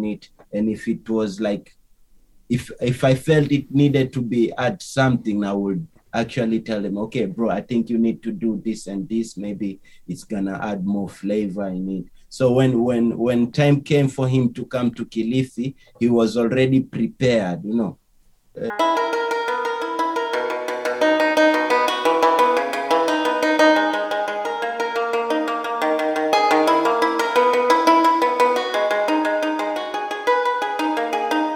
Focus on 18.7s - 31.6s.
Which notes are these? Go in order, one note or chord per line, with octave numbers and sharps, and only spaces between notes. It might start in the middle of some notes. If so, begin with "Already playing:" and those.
Already playing: G#3
E4
A#4
A#4
A#4
B3
A#4
E4
E4
A#4
B2
B2
B2
B2
D#4
D#4
D#4
B2
B3
F#4
E3
E3
B3
C#3
C#3
E3
D#4
B3
D#4
D#4
G#3
G#3
G#3
G#3
A#4
A#3
A#4
A#3
A#3
D#4
A#3
A#3
D#3
D#3
D#3
G#4
D#3
E4
A#3
E4
A#4
B3
B3
E4
E4
E4
B3
B3
F#4
G#3
G#3
D#4
G#3
D#4
G#3
F#4
G#4
G#4
B4
B4
G#4
D#4
A#3
G#4
D#4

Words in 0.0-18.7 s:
it and if it was like if if i felt it needed to be add something i would actually tell them, okay, bro, I think you need to do this and this. Maybe it's gonna add more flavor in it. So when when when time came for him to come to Kilifi, he was already prepared. You know, uh,